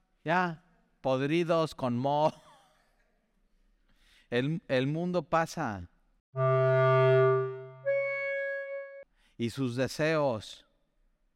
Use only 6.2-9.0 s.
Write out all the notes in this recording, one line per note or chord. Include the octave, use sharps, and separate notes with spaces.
C3
C#5